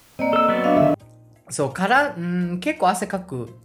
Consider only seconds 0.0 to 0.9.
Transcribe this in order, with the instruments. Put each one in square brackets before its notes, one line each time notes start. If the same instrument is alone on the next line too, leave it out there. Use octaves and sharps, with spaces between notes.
[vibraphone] A#3 D5 D#5 [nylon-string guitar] C4
[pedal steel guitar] A4 E6
F#3 B3 D5
[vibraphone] D4 D#5 F5
[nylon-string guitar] D3 D#3 E5